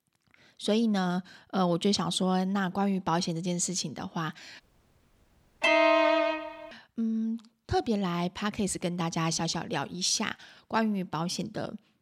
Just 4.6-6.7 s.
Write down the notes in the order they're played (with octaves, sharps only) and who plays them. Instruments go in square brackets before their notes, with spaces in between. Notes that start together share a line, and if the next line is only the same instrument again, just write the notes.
[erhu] D#4 [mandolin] E5 C6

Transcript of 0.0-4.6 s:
所以呢，呃，我就想说，那关于保险这件事情的话，